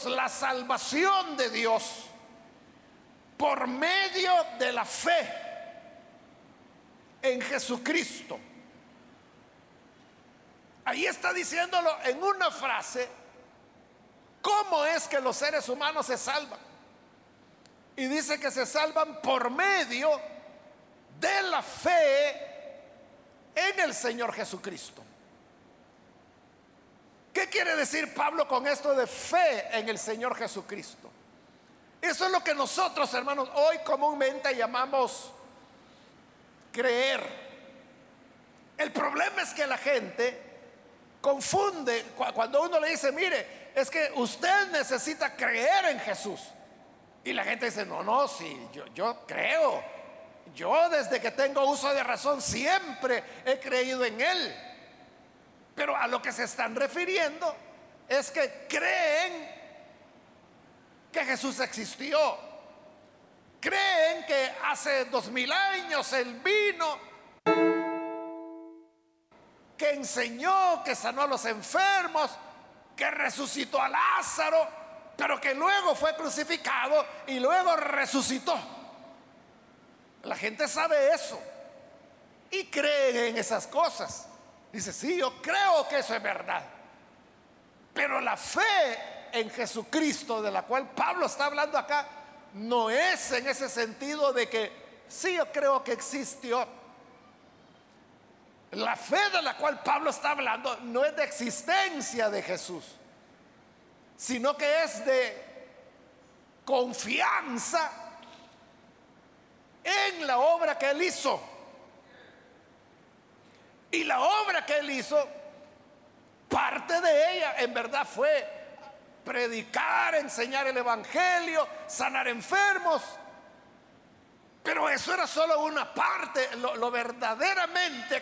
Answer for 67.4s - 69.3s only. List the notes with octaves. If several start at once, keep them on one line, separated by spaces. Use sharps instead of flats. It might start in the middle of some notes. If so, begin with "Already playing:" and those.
E4 A4